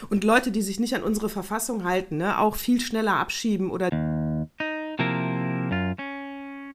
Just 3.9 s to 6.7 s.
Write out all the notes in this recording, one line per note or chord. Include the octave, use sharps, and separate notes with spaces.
D#2
D#4
C3 F3 A#3 E4 A#4
F#2 F4
C#4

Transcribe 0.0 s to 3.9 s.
Und Leute, die sich nicht an unsere Verfassung halten, ne, auch viel schneller abschieben oder